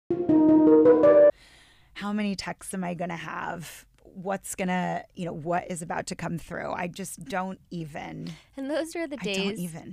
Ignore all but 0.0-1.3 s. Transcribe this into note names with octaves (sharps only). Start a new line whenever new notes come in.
F4
D#4
D#4
A#4
B4
D5